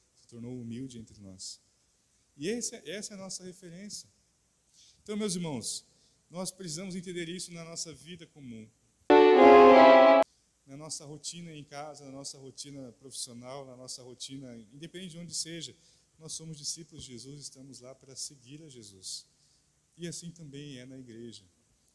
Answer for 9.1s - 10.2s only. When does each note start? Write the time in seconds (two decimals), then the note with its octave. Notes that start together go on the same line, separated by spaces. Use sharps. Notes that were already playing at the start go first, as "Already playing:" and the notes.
Already playing: D4 F#4 A4
9.36 C4 C#4 F4 G#4 C5
9.73 C#4 E4 G4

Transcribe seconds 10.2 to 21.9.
na nossa rotina em casa, na nossa rotina profissional, na nossa rotina, independente de onde seja, nós somos discípulos de Jesus, estamos lá para seguir a Jesus. E assim também é na igreja.